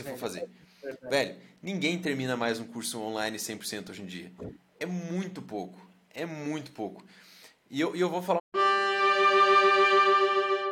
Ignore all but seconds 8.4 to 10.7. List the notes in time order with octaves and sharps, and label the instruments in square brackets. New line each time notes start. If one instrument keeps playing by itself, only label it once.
[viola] G4 D5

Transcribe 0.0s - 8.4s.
for fazer. É Velho, ninguém termina mais um curso online 100% hoje em dia. É muito pouco. É muito pouco. E eu, e eu vou falar